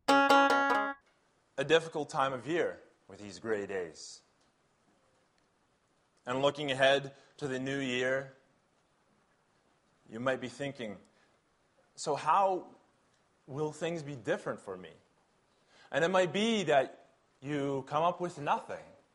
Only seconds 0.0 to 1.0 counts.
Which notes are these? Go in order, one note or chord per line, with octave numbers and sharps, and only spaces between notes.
C#3 C#4
E3 G#3 C#4
B2 C#4
B3
G#3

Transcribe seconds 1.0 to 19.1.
a difficult time of year with these gray days. And looking ahead to the new year, you might be thinking, so how will things be different for me? And it might be that you come up with nothing.